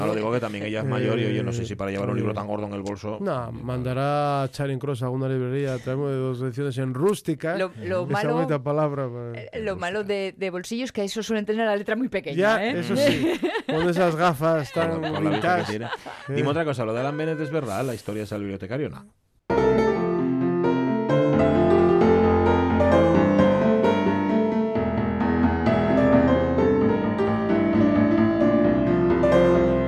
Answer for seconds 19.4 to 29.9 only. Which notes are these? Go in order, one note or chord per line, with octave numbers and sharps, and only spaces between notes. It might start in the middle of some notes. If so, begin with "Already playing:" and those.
C2 A#4
A4
A3
A4
G4
F3
C3
F3
C3 A#4
A3
D3 C5
F1
E5
F3
G4
F3
G4
F1 A4
F2
F2 A#4
F1
D5
E3 C5
G2
G1 C5
A3
G2 A#4
G2
A3
A3
E1
E1
E2
E2
E1 E5
C3
D5
E2
C5
C3
G2 A4
A1
A#4
A1
G4
A1
G2 E4
A1 E4
D4
A1
E4
A1
A#2 D4
C2
F3
C2
D5
F3 C5
C2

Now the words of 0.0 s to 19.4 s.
No, lo digo que también ella es mayor y oye, no sé si para llevar un Eh, libro tan gordo en el bolso. No, mandará a Charing Cross a una librería, traemos de dos ediciones en rústica. Lo- lo Esa malo- bonita palabra. pues. Eh, Lo malo de, de bolsillo es que eso suelen tener la letra muy pequeña. Ya, ¿eh? eso sí, con esas gafas tan que tiene. Dime otra cosa, lo de Alan Bennett es verdad, la historia es el bibliotecario, no.